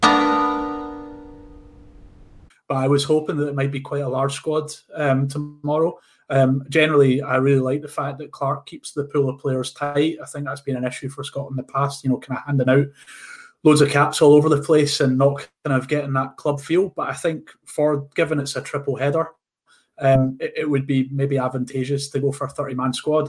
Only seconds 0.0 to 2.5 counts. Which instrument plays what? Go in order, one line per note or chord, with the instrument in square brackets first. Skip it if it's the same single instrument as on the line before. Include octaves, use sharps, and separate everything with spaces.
[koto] B3 D4 A#4 A#5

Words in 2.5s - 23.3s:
but I was hoping that it might be quite a large squad um, tomorrow. Um, generally, I really like the fact that Clarke keeps the pool of players tight. I think that's been an issue for Scotland in the past, you know, kind of handing out loads of caps all over the place and not kind of getting that club feel. But I think for given it's a triple header, um, it, it, would be maybe advantageous to go for a 30 man squad.